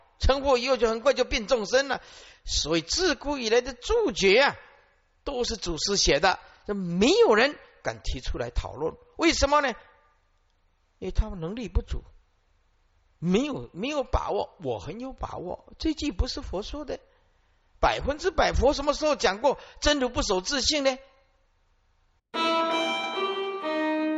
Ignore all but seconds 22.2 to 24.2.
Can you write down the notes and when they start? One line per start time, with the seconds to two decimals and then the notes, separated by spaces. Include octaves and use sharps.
22.34 E4
22.71 G5
23.15 G4
23.62 D#4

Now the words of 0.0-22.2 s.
成佛以后就很快就变众生了。所以自古以来的注解啊，都是祖师写的，这没有人敢提出来讨论。为什么呢？因为他们能力不足，没有没有把握。我很有把握，这句不是佛说的，百分之百佛什么时候讲过真如不守自性呢？